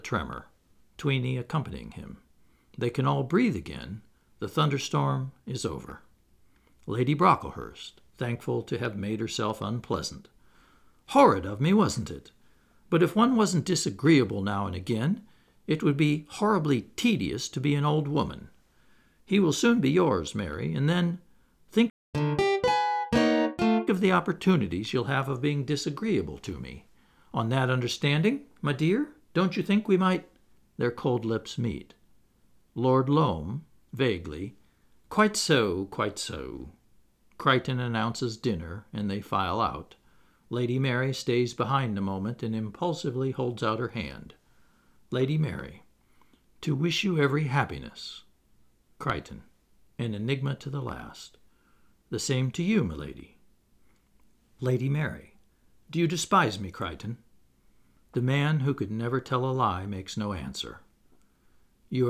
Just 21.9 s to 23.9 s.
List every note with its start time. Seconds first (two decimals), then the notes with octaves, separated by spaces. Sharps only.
22.15 D3 D#3
22.39 G4
22.64 B4 G#5
23.13 A#3 B3 D#4 C#5
23.59 A3 F4